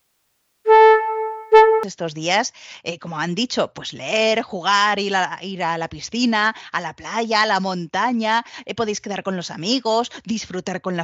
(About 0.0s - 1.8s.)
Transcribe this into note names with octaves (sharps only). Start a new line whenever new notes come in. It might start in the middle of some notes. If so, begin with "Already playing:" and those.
A4
A4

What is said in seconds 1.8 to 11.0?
estos días, eh, como han dicho, pues leer, jugar, ir a, ir a la piscina, a la playa, a la montaña, eh, podéis quedar con los amigos, disfrutar con la